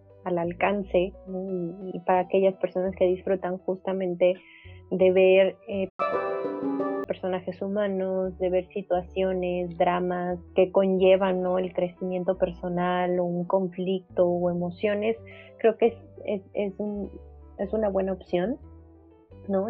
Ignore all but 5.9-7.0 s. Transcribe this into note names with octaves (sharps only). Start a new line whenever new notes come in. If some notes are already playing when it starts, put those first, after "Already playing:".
D5 E5 F5 D6 E6
G4 B4 C5 E5
D4 B4
C#4 G#4
G4 D5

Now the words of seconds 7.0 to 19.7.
personajes humanos, de ver situaciones, dramas que conllevan el crecimiento personal o un conflicto o emociones, creo que es, es, un, es una buena opción. ¿no?